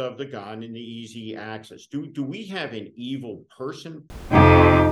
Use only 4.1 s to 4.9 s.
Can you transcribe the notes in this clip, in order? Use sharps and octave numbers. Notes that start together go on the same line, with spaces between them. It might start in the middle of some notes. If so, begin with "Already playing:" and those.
F2 C3 D#4 G4